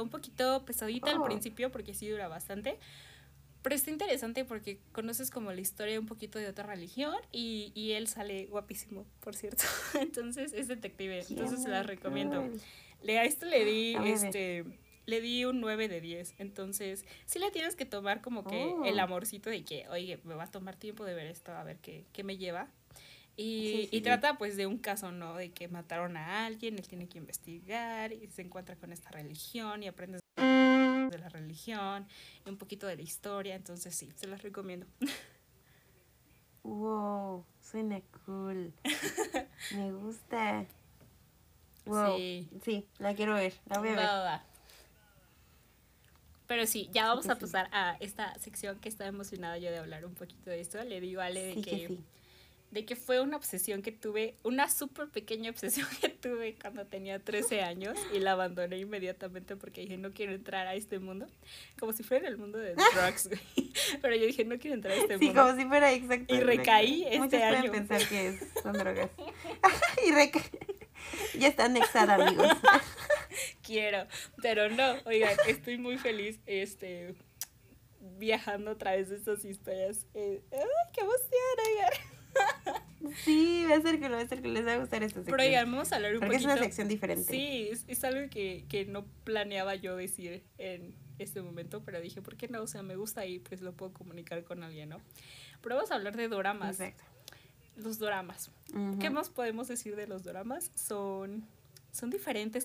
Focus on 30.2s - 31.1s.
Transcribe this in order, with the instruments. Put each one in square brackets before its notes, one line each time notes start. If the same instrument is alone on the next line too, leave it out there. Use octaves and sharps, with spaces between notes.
[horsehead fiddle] C4